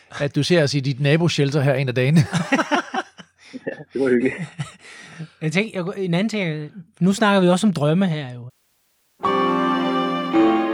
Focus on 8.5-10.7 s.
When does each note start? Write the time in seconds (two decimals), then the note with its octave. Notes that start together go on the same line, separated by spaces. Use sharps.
9.23 F3 G3 C4 D4 G4 D5 C#6
10.33 A3 E4 F4 C#5 D#5 G5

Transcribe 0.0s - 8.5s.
at du ser os i dit naboshelter her en af dagene. ja, det var hyggeligt. Jeg tænker, jeg, en anden ting, nu snakker vi også om drømme her jo.